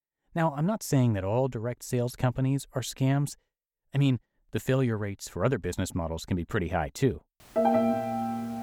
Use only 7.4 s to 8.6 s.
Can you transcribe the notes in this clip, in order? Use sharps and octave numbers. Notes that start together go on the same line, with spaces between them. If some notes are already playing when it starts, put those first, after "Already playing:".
A#3 E5
G5
A#2 E5
A#2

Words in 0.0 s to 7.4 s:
Now, I'm not saying that all direct sales companies are scams. I mean, the failure rates for other business models can be pretty high too.